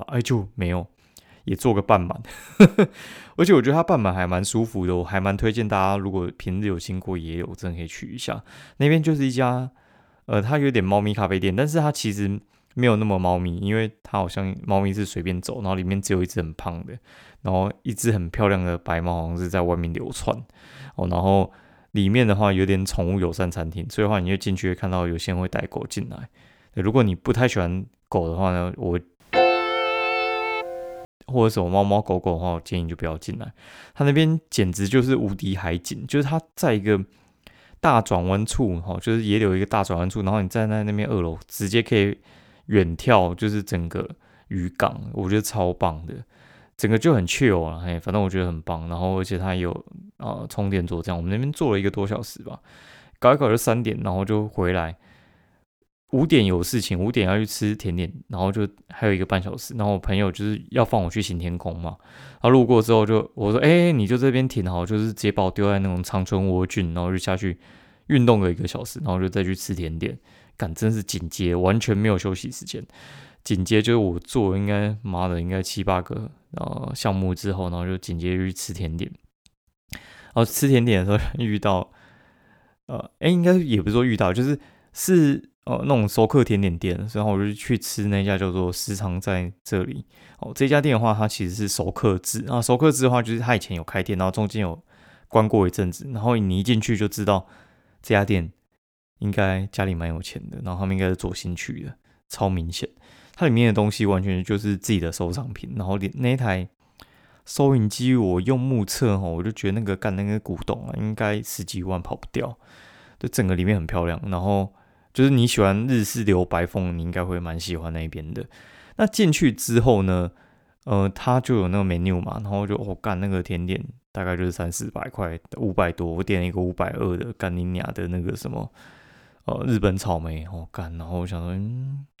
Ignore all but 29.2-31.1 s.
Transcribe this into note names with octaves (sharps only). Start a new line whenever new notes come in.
F4 A4 C5 F#5